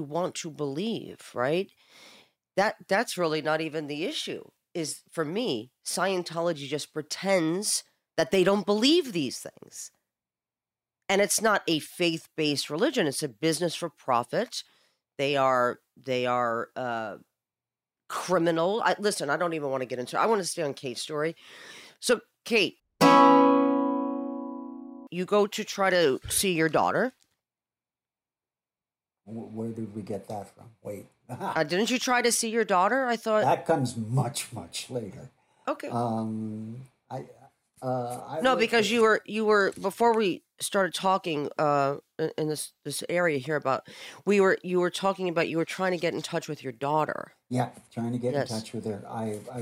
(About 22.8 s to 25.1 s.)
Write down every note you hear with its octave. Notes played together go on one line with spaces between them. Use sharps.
B3 C#4 E4 E5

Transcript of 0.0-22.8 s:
want to believe, right? That that's really not even the issue. Is for me, Scientology just pretends that they don't believe these things. And it's not a faith-based religion, it's a business for profit. They are they are uh criminal. I, listen, I don't even want to get into. I want to stay on Kate's story. So, Kate,